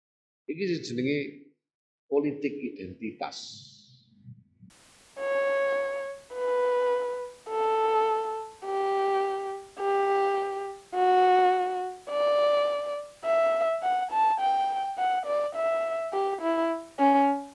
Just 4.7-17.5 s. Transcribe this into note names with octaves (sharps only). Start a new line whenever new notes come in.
C#5
B4
A4
G4
G4
F#4
D5
E5
F#5
A5
G5
F#5
D5
E5
G4
E4
C#4